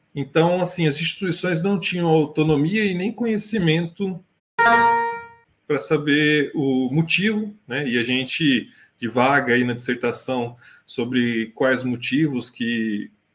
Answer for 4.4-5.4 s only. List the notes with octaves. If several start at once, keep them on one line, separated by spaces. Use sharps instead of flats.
A#4
A#3
A#4